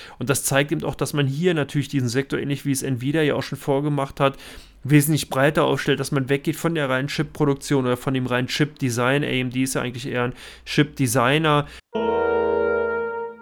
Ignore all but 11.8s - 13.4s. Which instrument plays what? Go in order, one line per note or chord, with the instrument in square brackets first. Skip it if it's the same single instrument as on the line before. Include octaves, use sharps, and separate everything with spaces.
[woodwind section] E2 [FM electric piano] A3 [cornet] A#4